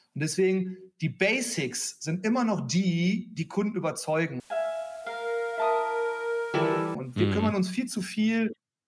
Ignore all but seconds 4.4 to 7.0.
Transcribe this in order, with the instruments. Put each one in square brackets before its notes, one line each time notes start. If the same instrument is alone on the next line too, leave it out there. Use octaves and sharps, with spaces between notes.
[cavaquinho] E5 F5 G#5
[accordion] A#4 [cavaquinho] F5
[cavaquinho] E4 A5 D#6
[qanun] E3 G3 A4 [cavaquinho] D6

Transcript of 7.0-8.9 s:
Und wir mhm. kümmern uns viel zu viel.